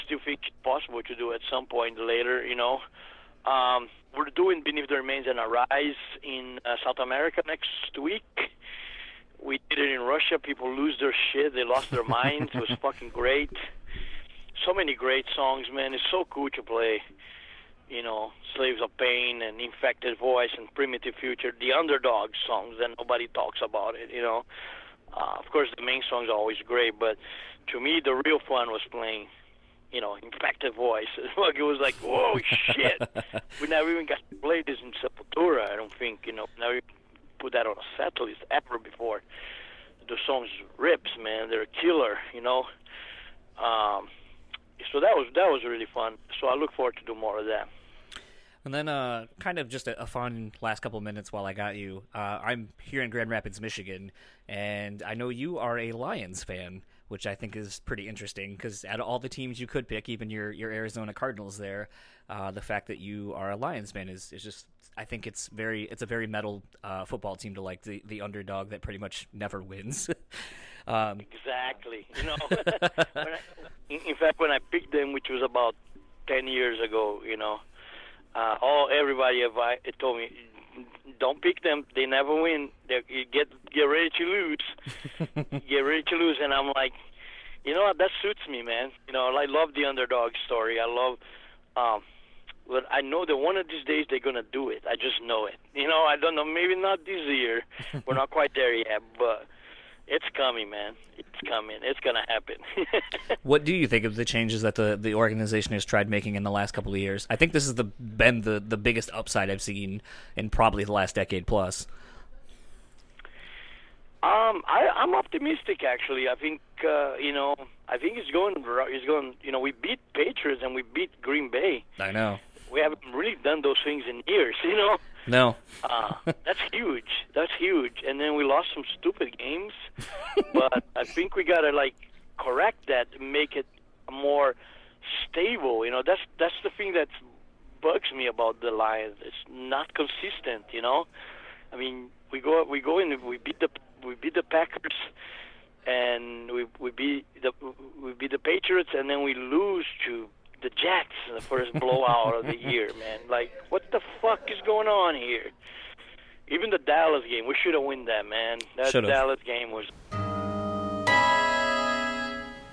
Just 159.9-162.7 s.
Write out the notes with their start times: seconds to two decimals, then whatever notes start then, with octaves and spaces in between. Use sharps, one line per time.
160.12 G2 D#3 G#3 D#5
161.07 B3 C#4 G#4 C#5 E5 B5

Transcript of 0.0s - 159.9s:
still think it's possible to do at some point later, you know. Um, we're doing Beneath the Remains and Arise in uh, South America next week. We did it in Russia. People lose their shit. They lost their minds. it was fucking great. So many great songs, man. It's so cool to play you know, Slaves of Pain and Infected Voice and Primitive Future, the underdog songs that nobody talks about it, you know. Uh, of course, the main songs are always great, but to me, the real fun was playing, you know, Infected Voice. Like, it was like, whoa, shit. we never even got to play this in Sepultura, I don't think, you know, never put that on a set list ever before. The songs rips, man. They're a killer, you know. Um, so that was that was really fun. So I look forward to do more of that. And then, uh, kind of just a, a fun last couple minutes while I got you. Uh, I'm here in Grand Rapids, Michigan, and I know you are a Lions fan, which I think is pretty interesting because out of all the teams you could pick, even your your Arizona Cardinals, there, uh, the fact that you are a Lions fan is, is just I think it's very it's a very metal uh, football team to like the the underdog that pretty much never wins. um, Exactly. You know, I, in, in fact, when I picked them, which was about ten years ago, you know, uh, all everybody advi- told me, don't pick them. They never win. They you get get ready to lose. get ready to lose. And I'm like, you know what? That suits me, man. You know, I love the underdog story. I love. Um, but I know that one of these days they're gonna do it. I just know it. You know, I don't know. Maybe not this year. We're not quite there yet, but it's coming, man. It's coming. It's gonna happen. what do you think of the changes that the, the organization has tried making in the last couple of years? I think this has the been the, the biggest upside I've seen in probably the last decade plus. Um, I, I'm optimistic actually. I think uh, you know, I think it's going. It's going. You know, we beat Patriots and we beat Green Bay. I know. We haven't really done those things in years. You know. No. uh, that's huge. That's huge. And then we lost some stupid games, but I think we gotta like correct that, and make it more stable. You know, that's that's the thing that bugs me about the Lions. It's not consistent. You know, I mean, we go we go in we beat the we beat the Packers and we we beat the we beat the Patriots and then we lose to the Jets in the first blowout of the year, man. Like, what the fuck is going on here? Even the Dallas game, we should have won that, man. That Should've. Dallas game was